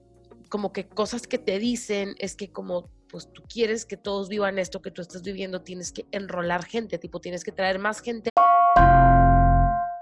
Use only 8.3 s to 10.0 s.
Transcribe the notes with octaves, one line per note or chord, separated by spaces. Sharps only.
F5 C#6
F1 E4 F5 C6 G6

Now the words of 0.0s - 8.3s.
como que cosas que te dicen es que como pues tú quieres que todos vivan esto que tú estás viviendo, tienes que enrolar gente, tipo, tienes que traer más gente